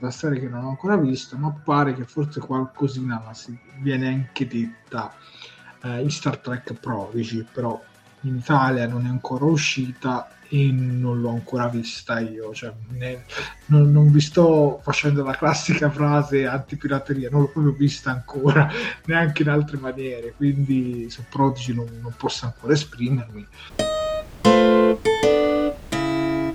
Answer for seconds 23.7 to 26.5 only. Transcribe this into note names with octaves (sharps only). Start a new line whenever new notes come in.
D#5
A3 F4 B4 C5
A4
B3 D4
C#3 E4